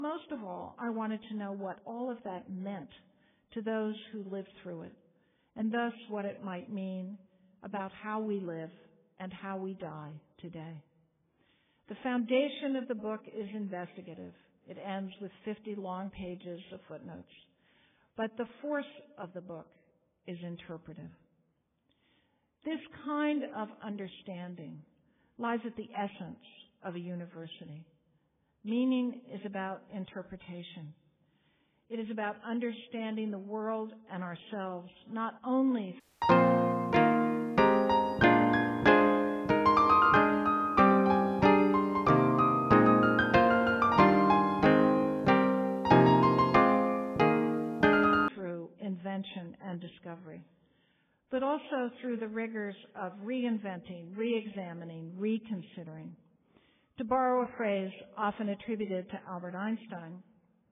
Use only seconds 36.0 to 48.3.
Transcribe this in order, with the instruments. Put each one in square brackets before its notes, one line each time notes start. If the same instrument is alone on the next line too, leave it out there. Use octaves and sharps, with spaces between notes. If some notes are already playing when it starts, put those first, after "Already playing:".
[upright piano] A#5
[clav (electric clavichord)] A#2 F3 C4 F4 C5 [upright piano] C6
[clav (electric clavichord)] D#3 A#3 F4 A#4
[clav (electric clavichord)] G#3 C4 G4 C5 [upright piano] A#5
[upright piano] A#5
[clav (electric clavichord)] A#2 G#3 D4 F4 [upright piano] G6
[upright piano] G#6
[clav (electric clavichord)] G#3 D4 F4 G#4 C5 [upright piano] G#6
[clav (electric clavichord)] G#3 D#4 A#4
[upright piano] C6
D6
D#6
F6
[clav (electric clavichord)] G#3 D4 G#4 [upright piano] G6
[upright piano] D#6
[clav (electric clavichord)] G3 C4 G4 [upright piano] D6
[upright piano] G5
G#5
[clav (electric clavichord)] G3 D4 G#4 [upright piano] A#5
[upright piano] C6
C6
[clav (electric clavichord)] C3 D#3 A#3 [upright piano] D6
[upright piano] D#6
[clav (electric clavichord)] A#2 G#3 C4 D#4 [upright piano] D#6
[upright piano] D#6
F6
G6
[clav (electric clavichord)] A#3 F4 C5 [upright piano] G6
[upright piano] F6
F6
D6
A#5
[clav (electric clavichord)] D#3 G3 D4 F4 [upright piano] C6
[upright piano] G#5
[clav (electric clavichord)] D#3 G#3 C4 [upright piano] G5
[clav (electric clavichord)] G3 C4 G4 A#4
[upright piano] A#5
[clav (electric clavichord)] C3 F3 A#3 D#4 [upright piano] G#5
[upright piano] A#5
C6
C6
[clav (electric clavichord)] G#3 C4 F4 [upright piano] D6
[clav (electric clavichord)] D#3 A#3 F4 G#4
[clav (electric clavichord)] G#3 D4 G#4 [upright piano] G6
[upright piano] F6
D#6
F6